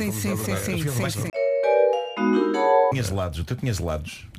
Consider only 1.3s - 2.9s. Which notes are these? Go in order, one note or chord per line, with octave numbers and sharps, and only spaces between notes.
A#4 C#5 E5
G4 A#4 B4 D5 G#5
F5
G#3 B3 D#4 F#4
D4 E4 G4 A#4
G#4 A#4 C#5 F#5 A5 B5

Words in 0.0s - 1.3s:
sim, fomos sim, sim, sim, Eu sim, acho que sim.